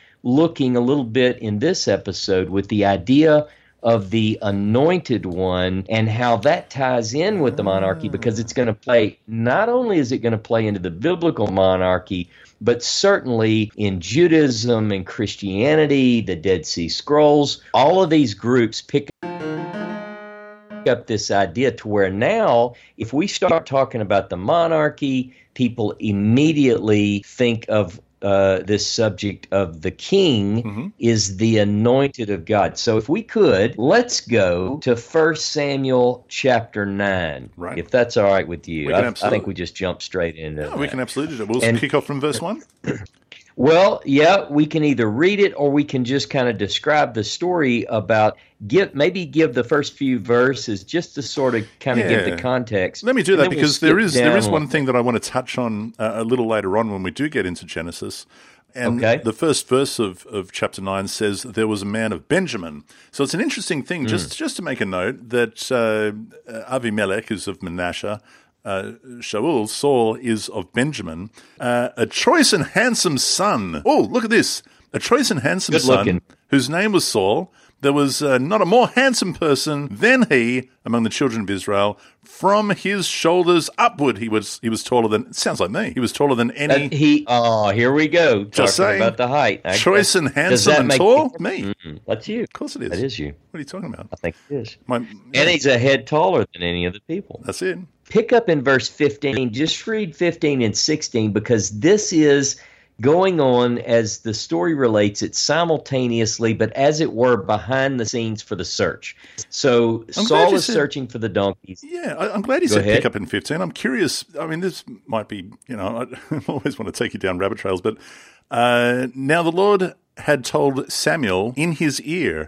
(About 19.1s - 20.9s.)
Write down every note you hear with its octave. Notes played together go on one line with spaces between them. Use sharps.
F3
D#3
F3
G#3
F3
G#3
G#3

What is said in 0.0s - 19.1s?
looking a little bit in this episode with the idea of the anointed one and how that ties in with the monarchy because it's going to play not only is it going to play into the biblical monarchy but certainly in Judaism and Christianity, the Dead Sea Scrolls, all of these groups pick